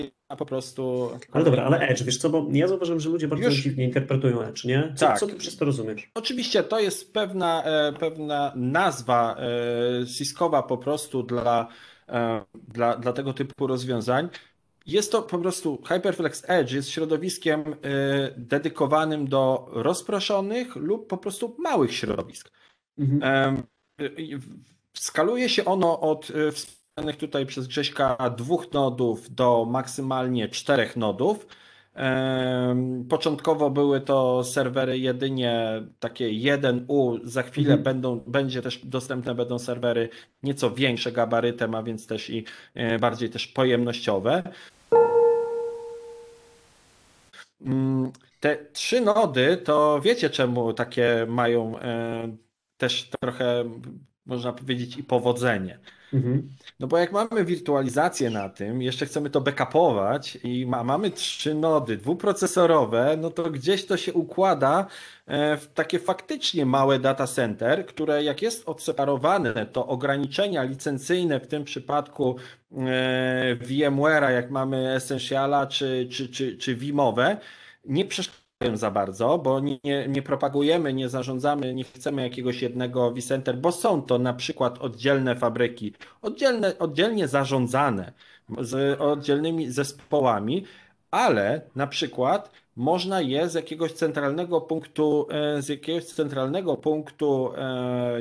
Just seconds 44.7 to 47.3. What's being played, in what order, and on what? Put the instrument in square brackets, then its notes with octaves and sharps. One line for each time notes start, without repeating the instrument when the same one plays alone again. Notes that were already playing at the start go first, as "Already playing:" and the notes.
[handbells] A#4 A5